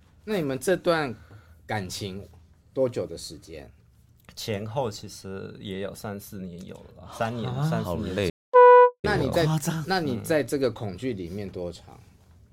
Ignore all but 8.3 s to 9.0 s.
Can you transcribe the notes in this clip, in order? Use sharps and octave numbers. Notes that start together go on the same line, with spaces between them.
B4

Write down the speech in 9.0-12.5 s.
那你在那你在这个恐惧里面多长？